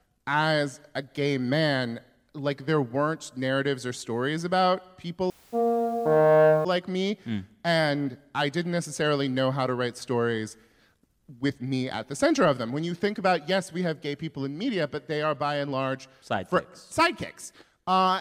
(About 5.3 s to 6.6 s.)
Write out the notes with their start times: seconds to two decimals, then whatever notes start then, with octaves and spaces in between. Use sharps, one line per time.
5.53 A#3
6.06 D#3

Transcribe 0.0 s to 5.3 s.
as a gay man, like, there weren't narratives or stories about people